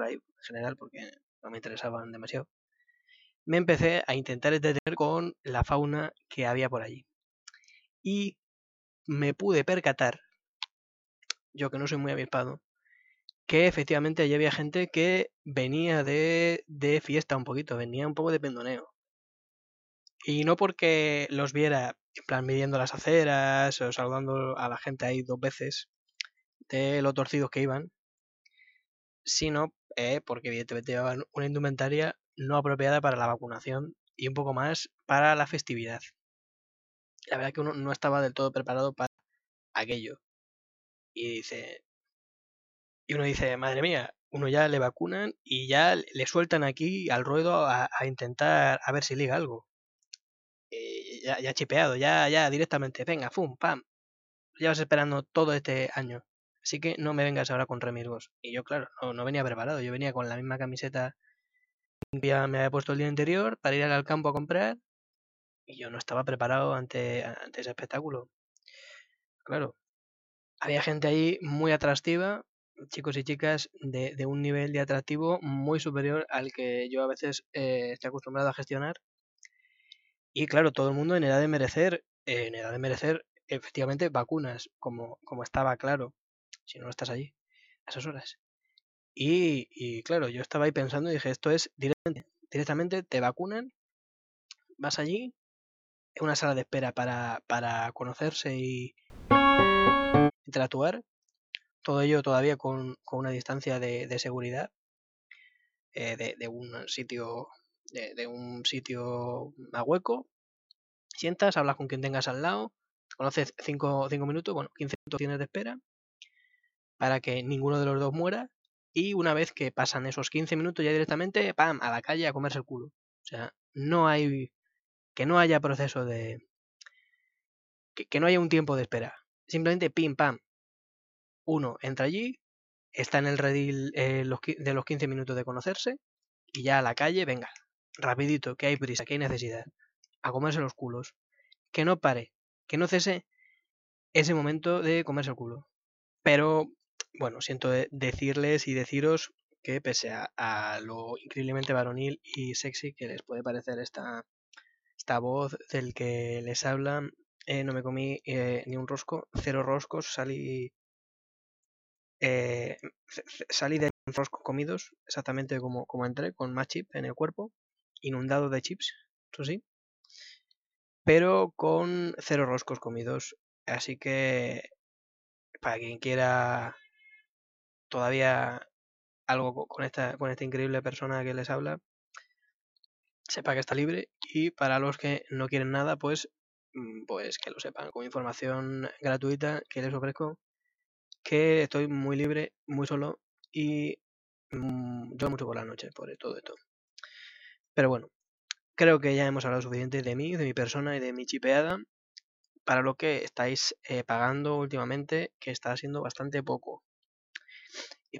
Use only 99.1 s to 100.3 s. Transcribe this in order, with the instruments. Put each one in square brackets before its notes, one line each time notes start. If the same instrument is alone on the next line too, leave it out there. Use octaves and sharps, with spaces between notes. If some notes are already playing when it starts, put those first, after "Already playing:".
[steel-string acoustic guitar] C#4 [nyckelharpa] C#5
[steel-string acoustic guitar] G3
C#4
D3